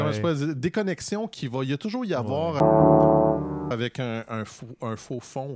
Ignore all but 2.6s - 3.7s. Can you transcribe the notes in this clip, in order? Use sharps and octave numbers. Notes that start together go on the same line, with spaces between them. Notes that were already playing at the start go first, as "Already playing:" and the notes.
Already playing: D#2 A2 D3 F#3
D#2 D3 F#3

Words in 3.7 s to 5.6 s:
avec un, un faux, un faux fond.